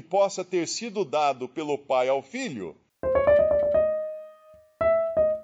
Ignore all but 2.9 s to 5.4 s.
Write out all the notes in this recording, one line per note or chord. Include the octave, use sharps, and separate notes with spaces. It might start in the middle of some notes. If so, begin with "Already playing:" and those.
C5
C#5
D5
D#5
D5
D5
D#5
E5
D#5